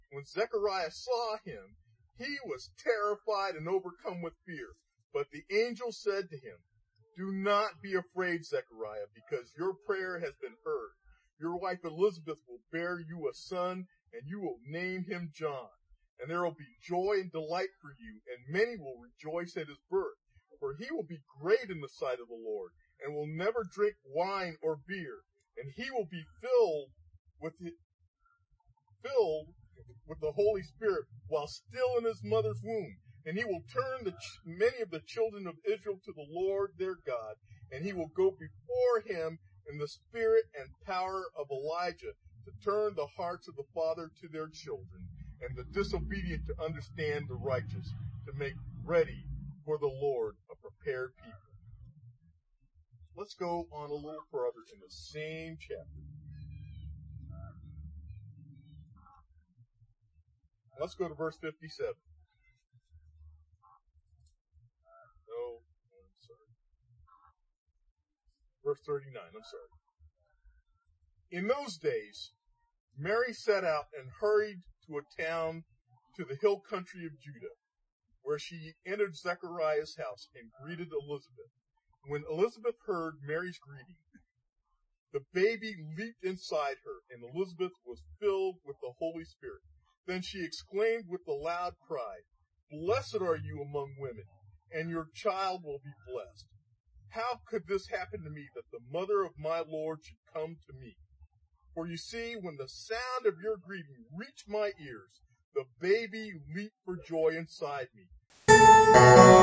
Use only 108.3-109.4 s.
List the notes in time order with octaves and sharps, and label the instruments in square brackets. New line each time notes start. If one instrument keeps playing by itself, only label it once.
[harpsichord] A4
B2
F#3